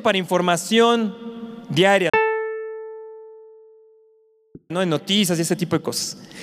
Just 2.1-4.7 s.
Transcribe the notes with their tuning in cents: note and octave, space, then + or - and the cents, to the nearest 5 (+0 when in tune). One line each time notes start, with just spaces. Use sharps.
A4 +0 A5 +0